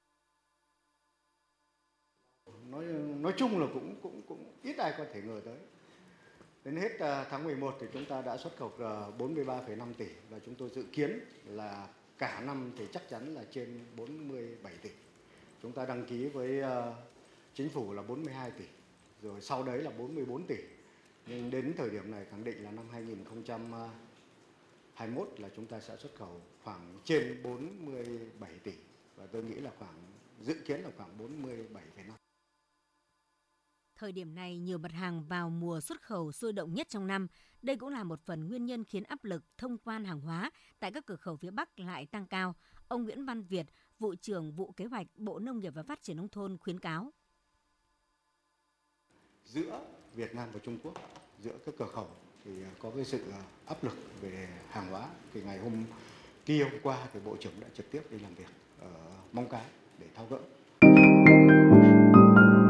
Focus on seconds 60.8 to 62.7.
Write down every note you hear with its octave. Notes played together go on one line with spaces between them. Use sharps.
D#3 G3 C4 D#4 D7
D#7
D7
D#3 G3 C4 D#4 C7
G6
A2 G3 D4
A2 G3 D4 D#6
F6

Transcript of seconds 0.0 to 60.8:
Nói nói chung là cũng cũng cũng ít ai có thể ngờ tới. Đến hết ờ, tháng 11 thì chúng ta đã xuất khẩu ờ, 43,5 tỷ và chúng tôi dự kiến là cả năm thì chắc chắn là trên 47 tỷ. Chúng ta đăng ký với ờ, chính phủ là 42 tỷ, rồi sau đấy là 44 tỷ. Nhưng đến thời điểm này khẳng định là năm 2021 là chúng ta sẽ xuất khẩu khoảng trên 47 tỷ và tôi nghĩ là khoảng dự kiến là khoảng 47,5. Thời điểm này, nhiều mặt hàng vào mùa xuất khẩu sôi động nhất trong năm. Đây cũng là một phần nguyên nhân khiến áp lực thông quan hàng hóa tại các cửa khẩu phía Bắc lại tăng cao. Ông Nguyễn Văn Việt, vụ trưởng vụ kế hoạch Bộ Nông nghiệp và Phát triển Nông thôn khuyến cáo. Giữa Việt Nam và Trung Quốc, giữa các cửa khẩu thì có cái sự áp lực về hàng hóa. Thì ngày hôm kia hôm qua thì Bộ trưởng đã trực tiếp đi làm việc ở Mong Cái để thao gỡ.